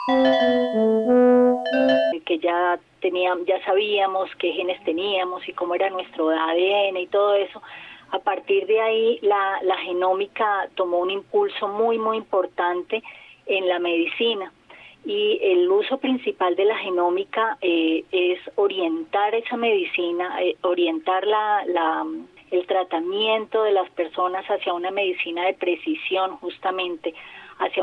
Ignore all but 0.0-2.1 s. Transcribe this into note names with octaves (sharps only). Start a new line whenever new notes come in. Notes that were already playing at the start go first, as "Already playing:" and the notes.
Already playing: B5 C6 D6
C4 F#5
E5
F#5
B3 E5
A3
B3
E5
C4 D5
E5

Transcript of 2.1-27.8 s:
y que ya teníamos, ya sabíamos qué genes teníamos y cómo era nuestro ADN y todo eso, a partir de ahí la, genómica tomó un impulso muy, muy importante en la medicina y el uso principal de la genómica eh, es orientar esa medicina, eh, orientar la, el tratamiento de las personas hacia una medicina de precisión justamente, hacia